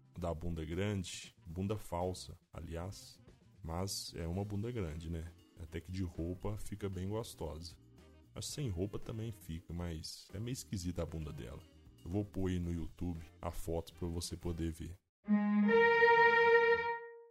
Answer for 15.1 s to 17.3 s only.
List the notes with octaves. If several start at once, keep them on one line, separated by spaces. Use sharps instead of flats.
G#3
A#4